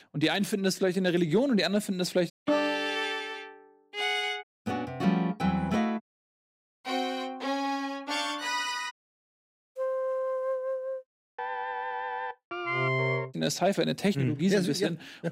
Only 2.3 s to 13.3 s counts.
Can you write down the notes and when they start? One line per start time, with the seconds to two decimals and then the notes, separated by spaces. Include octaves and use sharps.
2.48 D4 G4 A4
3.94 G#4 F#5
4.66 A#2 B3 C#4 D4 F#4
4.87 C3
5.00 F3 G3 A3 C#4 F4 F#4
5.40 E2 E3 F#3 G3 C4 G5
5.71 A3 E4 F#4 C5 D#5 F5
6.87 C4 F#4 G5
7.39 C#4 G#5
8.07 D4 F5 C#6 F6 G6 A6
8.41 B5 D#6 F#6 A#6
9.77 C5
11.38 B4 G5 A5
12.51 F4 D6 F6
12.67 C3 C6
12.99 A#4 C#5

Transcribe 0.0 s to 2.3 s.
und die einen finden das vielleicht in der Religion und die anderen finden das vielleicht